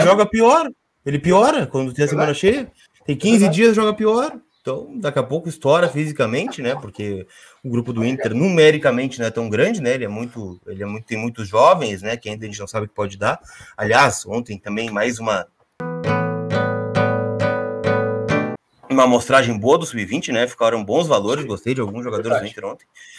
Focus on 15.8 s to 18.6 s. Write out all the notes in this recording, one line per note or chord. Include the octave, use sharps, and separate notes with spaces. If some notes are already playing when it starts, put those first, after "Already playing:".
Already playing: E3 B3
A2 E3 B3
A2 G3 B3
A2 G3 B3
A2 G3 B3
A2 G3 B3
B2 A3 D4 G4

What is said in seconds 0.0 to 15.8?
joga pior. Ele piora quando tem a semana cheia. Tem 15 é dias, joga pior. Então, daqui a pouco estoura fisicamente, né? Porque o grupo do Inter numericamente não é tão grande, né? Ele é muito, ele é muito, tem muitos jovens, né? Que ainda a gente não sabe o que pode dar. Aliás, ontem também mais uma